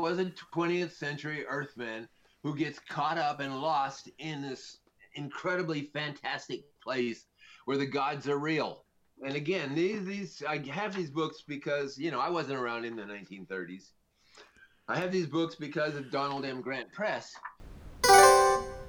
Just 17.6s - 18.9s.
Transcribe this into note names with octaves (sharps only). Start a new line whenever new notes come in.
G4 B4 C5 D5 F#5